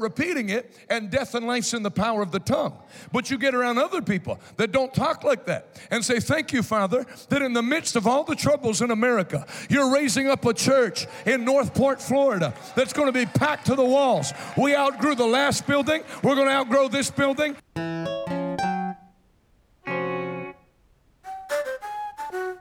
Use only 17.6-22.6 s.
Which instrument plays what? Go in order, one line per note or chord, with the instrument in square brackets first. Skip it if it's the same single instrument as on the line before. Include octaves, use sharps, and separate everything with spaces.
[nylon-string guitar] E3
C#5
F3 C#4
F#3 G5
[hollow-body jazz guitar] C3 F3 C5 [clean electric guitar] C#4 [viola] F#4
[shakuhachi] G5
D5
C5
G#5
A5
F#4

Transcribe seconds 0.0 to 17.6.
repeating it, and death and life's in the power of the tongue. But you get around other people that don't talk like that and say, Thank you, Father, that in the midst of all the troubles in America, you're raising up a church in Northport, Florida, that's going to be packed to the walls. We outgrew the last building, we're going to outgrow this building,